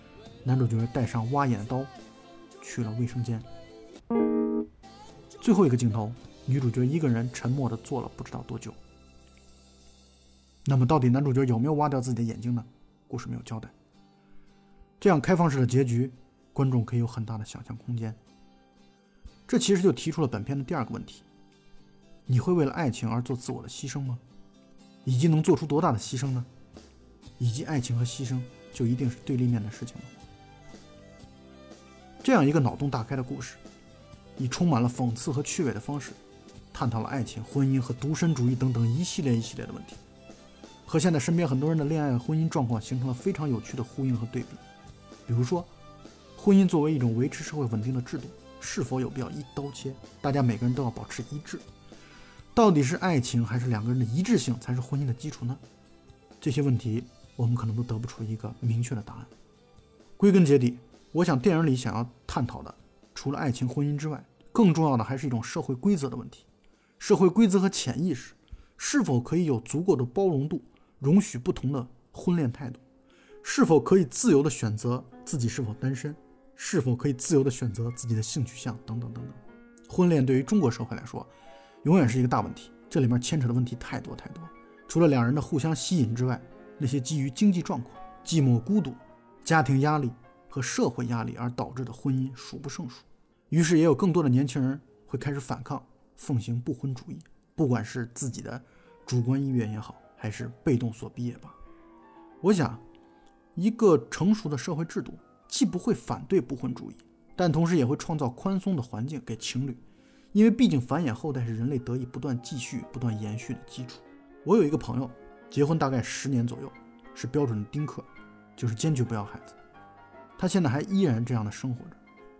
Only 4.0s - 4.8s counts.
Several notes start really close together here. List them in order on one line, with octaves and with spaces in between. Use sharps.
A#3 G#4 D#4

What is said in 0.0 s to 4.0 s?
男主角带上挖眼刀去了卫生间。